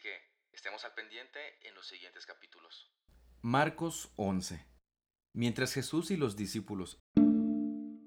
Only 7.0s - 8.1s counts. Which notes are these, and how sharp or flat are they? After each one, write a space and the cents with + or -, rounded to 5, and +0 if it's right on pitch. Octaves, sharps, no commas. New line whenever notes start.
A3 +30 D4 +0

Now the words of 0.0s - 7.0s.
que estemos al pendiente en los siguientes capítulos. Marcos 11. Mientras Jesús y los discípulos